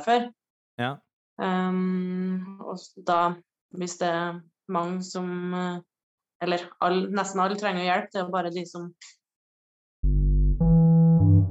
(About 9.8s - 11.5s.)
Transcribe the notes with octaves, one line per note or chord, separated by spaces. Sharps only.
G1
E3
G2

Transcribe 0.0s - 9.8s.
før. Ja. Um, og da, hvis det er mange som eh, Eller all, nesten alle trenger hjelp, det er jo bare de som